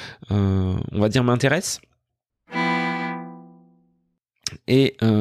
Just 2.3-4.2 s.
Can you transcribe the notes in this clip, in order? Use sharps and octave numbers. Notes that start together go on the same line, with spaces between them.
F3 B3 E4 G4